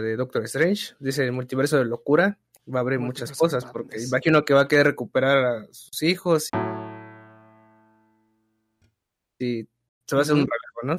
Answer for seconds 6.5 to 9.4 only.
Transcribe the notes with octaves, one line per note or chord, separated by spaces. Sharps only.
A2 F#3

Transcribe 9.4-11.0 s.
y se va a hacer un relajo, ¿no?